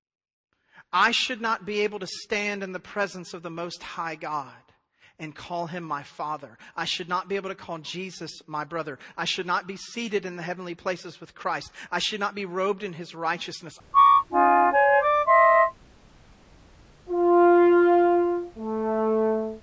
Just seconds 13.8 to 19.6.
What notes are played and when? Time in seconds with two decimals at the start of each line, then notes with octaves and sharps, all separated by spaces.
13.93 A#5 C#6 D6
14.30 C#4 D#4 F4 G#5
14.72 C5 C#5 G#5
15.01 D5 D6
15.26 D#5 E5 C6
17.10 F4
18.58 A3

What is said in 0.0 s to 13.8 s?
I should not be able to stand in the presence of the Most High God and call him my father. I should not be able to call Jesus my brother. I should not be seated in the heavenly places with Christ. I should not be robed in his righteousness.